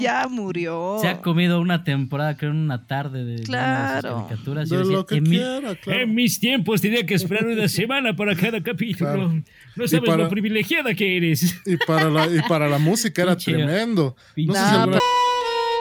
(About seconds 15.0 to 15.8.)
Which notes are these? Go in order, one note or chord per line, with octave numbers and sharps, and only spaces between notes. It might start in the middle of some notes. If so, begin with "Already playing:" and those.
Already playing: B4
A#4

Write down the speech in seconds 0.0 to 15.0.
ya murió. Se ha comido una temporada, creo, en una tarde de, Claro. caricaturas. De yo decía, lo que en, mi- quiera, claro. En mis tiempos tenía que esperar una semana para cada capítulo. Claro. No sabes para- lo privilegiada que eres. Y para la, y para la música era tremendo. No sé si alguna